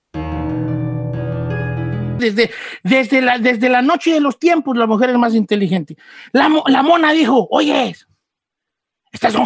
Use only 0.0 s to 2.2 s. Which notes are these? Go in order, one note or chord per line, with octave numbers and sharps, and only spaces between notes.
D#2
E1
B2
D5
E2
D4
G#4
E4
G#3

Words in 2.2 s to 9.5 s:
desde, desde, la, desde la noche de los tiempos la mujer es más inteligente. La, la mona dijo, oye, estas son